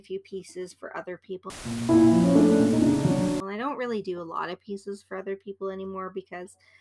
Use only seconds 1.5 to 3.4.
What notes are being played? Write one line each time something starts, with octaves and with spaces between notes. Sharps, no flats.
A#2
A#2 E4
F3
C#4
A3 D4
A#2
D#4
C#3 D4
F#3